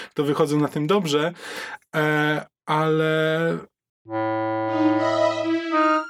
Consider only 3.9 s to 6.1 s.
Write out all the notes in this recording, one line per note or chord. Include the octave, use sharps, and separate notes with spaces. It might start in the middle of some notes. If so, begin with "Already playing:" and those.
A2
D#4
D#5 E5 B5
E4
D#4 F6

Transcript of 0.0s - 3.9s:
to wychodzą na tym dobrze, e, ale